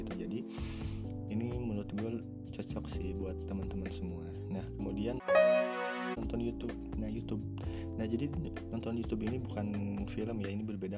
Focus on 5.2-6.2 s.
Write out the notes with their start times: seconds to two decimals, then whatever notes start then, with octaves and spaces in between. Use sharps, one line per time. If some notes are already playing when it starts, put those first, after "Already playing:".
Already playing: F#3 B3 F#4
5.28 C#5
5.35 D#5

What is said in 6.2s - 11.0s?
nonton YouTube. Nah YouTube. Nah jadi nonton YouTube ini bukan film ya ini berbeda